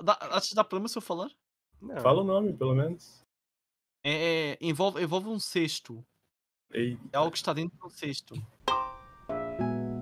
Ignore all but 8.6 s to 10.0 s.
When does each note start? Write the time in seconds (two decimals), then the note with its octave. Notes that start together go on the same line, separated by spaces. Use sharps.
8.68 C5 G5 A#5 D6
9.29 A#1 E5
9.59 A#2 F#3 G#3 B3 G#5